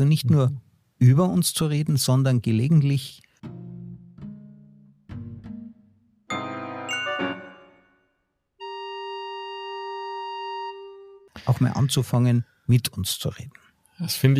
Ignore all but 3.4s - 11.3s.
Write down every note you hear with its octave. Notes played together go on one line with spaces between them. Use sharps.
B1 F3
D3 G#3
G1 A#2
G#3 A#3
G#2 C3 B3 C4 E4 D#6 C7
F#6 C#7 F7
F#4 D5
A#1 F#2 C#4
G4 A#5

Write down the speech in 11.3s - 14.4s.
auch mal anzufangen, mit uns zu reden. Das finde